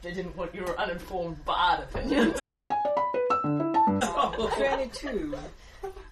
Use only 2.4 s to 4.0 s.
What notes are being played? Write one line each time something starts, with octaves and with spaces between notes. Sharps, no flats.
G#5
D5
B5
B4
E6
D3
E4
A5
G2